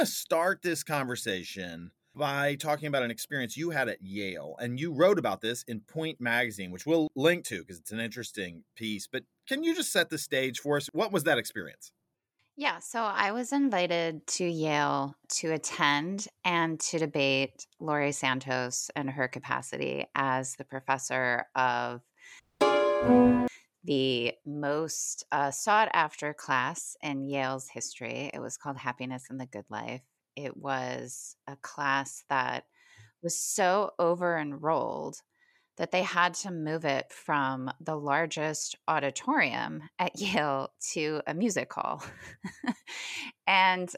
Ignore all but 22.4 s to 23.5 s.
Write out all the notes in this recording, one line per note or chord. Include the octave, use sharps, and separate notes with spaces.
F4 G#4 D5
B3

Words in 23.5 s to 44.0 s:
the most uh, sought after class in Yale's history. It was called Happiness and the Good Life. It was a class that was so over enrolled that they had to move it from the largest auditorium at Yale to a music hall. and,